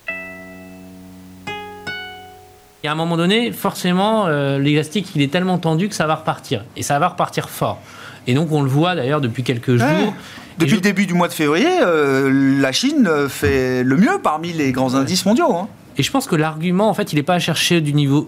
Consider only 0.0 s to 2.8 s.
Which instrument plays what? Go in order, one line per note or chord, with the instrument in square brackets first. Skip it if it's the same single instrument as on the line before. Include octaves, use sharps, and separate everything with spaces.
[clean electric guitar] F#2 E5
[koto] G#4
F#5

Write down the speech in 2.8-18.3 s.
y a un moment donné, forcément, euh, l'élastique il est tellement tendu que ça va repartir et ça va repartir fort. Et donc on le voit d'ailleurs depuis quelques jours. Depuis le début du mois de février, euh, la Chine fait le mieux parmi les grands indices mondiaux. Hein. Et je pense que l'argument, en fait, il n'est pas à chercher du niveau,